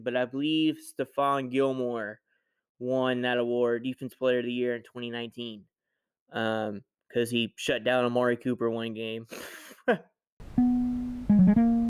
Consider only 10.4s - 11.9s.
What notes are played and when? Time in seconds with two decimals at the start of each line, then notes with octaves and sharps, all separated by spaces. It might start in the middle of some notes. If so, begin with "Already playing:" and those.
10.58 B3
11.29 G#3
11.39 F#3
11.47 G#3
11.56 A#3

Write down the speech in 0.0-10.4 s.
But I believe Stephon Gilmore won that award, Defensive Player of the Year in 2019. Um, because he shut down Amari Cooper one game.